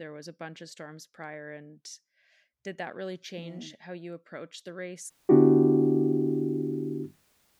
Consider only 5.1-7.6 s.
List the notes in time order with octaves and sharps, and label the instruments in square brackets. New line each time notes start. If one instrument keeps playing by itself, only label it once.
[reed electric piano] D3 B3 D4 E4 F#4 G4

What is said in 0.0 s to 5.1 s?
There was a bunch of storms prior, and did that really change how you approach the race?